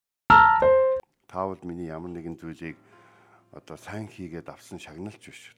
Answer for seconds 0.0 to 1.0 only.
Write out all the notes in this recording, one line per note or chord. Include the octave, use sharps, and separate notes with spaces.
A5 A#5 E6 F6
C5